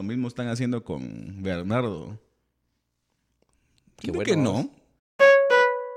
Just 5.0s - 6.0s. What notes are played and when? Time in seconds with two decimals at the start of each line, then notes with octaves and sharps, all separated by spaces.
5.20 C#5
5.50 B4